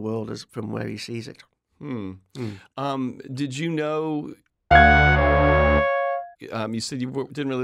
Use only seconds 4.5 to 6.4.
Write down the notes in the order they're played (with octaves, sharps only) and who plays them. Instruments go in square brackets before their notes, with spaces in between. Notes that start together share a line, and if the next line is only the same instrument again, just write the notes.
[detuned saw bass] D2 [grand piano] F5 G#6 [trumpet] F#5
[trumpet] C#5